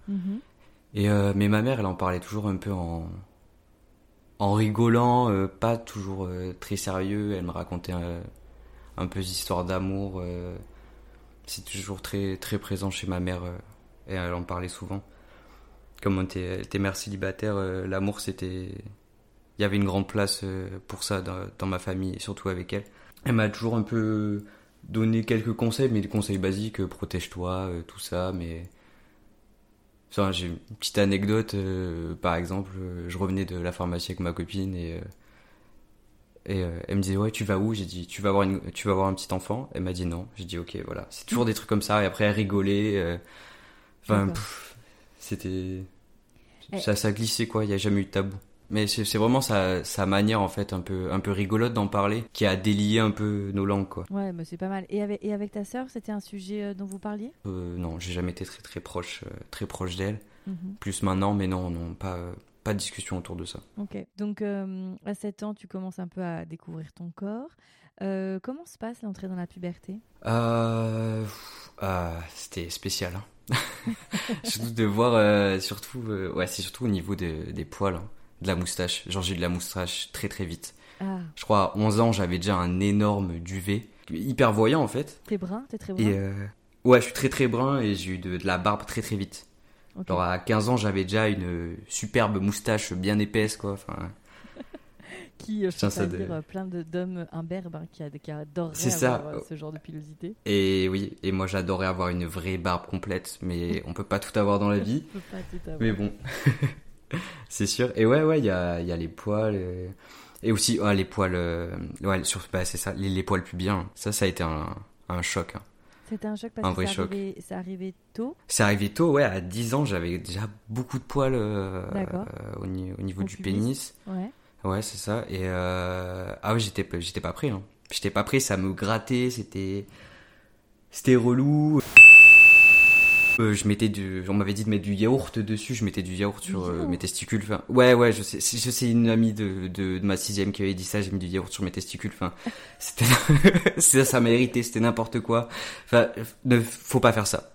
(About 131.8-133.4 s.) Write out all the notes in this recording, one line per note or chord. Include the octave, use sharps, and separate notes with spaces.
E7